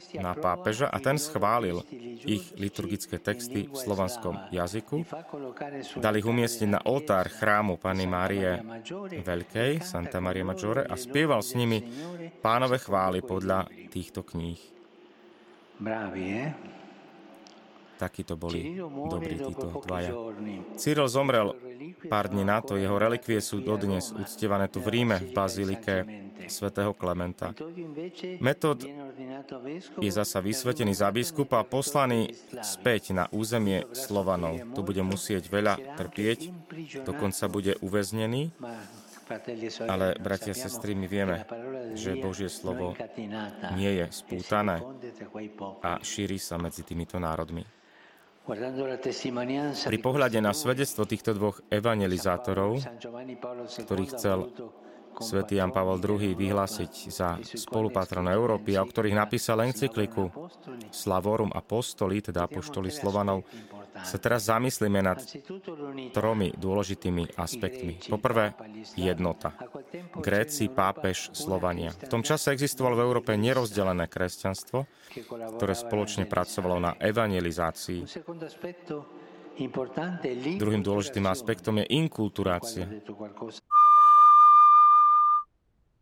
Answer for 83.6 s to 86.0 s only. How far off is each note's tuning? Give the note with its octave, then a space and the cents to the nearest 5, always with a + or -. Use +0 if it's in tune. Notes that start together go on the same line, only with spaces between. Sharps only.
D6 +40